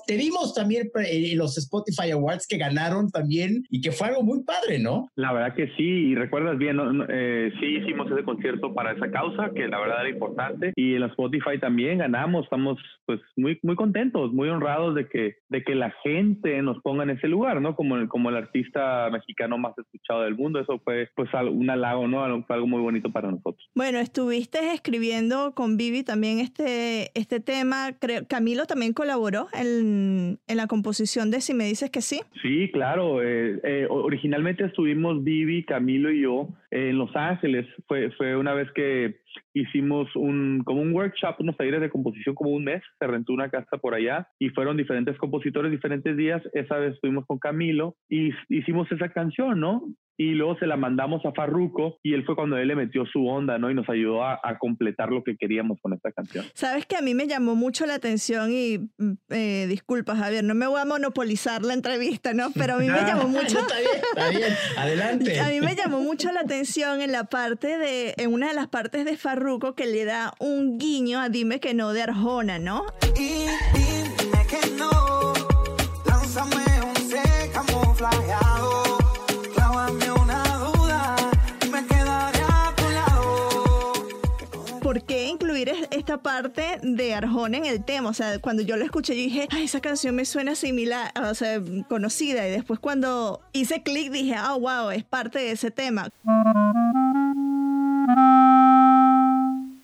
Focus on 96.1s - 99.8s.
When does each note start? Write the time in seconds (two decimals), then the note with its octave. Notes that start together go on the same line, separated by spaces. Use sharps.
96.27 A3
96.44 A3
96.54 G#3
96.73 A#3
96.93 C4
97.13 C#4
97.34 C#4
98.07 B3
98.16 C4